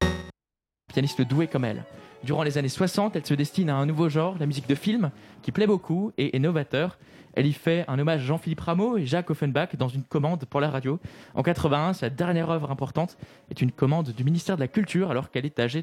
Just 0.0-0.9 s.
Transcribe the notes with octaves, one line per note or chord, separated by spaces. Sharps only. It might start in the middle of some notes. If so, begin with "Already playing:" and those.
E2 F#3 A#6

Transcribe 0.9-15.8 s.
pianiste doué comme elle. Durant les années 60, elle se destine à un nouveau genre, la musique de film, qui plaît beaucoup et est novateur. Elle y fait un hommage à Jean-Philippe Rameau et Jacques Offenbach dans une commande pour la radio. En 81, sa dernière œuvre importante est une commande du ministère de la Culture alors qu'elle est âgée